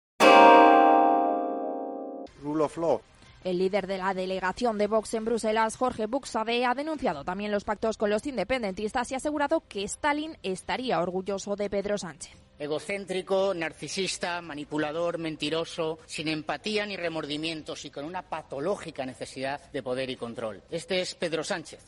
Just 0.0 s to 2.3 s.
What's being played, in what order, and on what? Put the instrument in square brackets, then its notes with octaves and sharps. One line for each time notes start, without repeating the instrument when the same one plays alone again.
[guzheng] G#3 A#3 C4 C#4 D#4 G4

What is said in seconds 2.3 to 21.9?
El líder de la delegación de Vox en Bruselas, Jorge Buxade, ha denunciado también los pactos con los independentistas y ha asegurado que Stalin estaría orgulloso de Pedro Sánchez egocéntrico, narcisista, manipulador, mentiroso, sin empatía ni remordimientos y con una patológica necesidad de poder y control. Este es Pedro Sánchez.